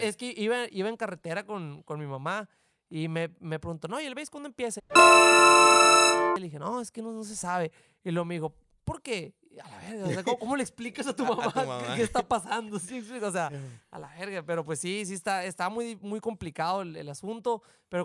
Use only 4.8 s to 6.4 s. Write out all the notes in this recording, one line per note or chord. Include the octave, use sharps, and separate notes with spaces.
F4 A4 D5 E5 E6